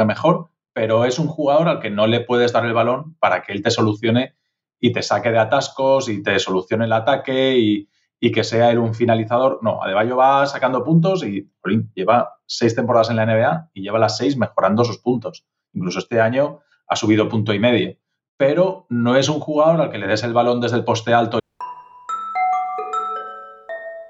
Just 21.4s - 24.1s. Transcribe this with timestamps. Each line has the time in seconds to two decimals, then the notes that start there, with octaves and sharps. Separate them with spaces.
21.61 B5
22.09 E6
22.35 F#5
22.53 D6
22.78 A4
22.93 E6
23.16 C#5
23.69 E5